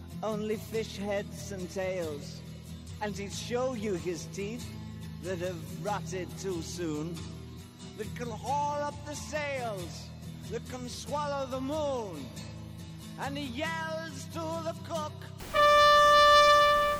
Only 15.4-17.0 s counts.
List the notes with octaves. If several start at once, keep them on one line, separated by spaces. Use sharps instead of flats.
D5